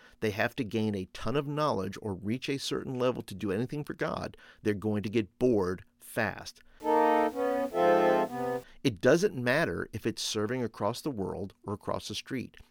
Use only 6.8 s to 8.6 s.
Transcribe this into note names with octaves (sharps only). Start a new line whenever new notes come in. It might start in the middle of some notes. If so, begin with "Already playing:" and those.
A#3 D#4 A4
B3 C#4
G#2 F3 C4 F4 A4 E5
C3 B3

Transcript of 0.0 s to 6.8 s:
they have to gain a ton of knowledge or reach a certain level to do anything for God, they're going to get bored fast.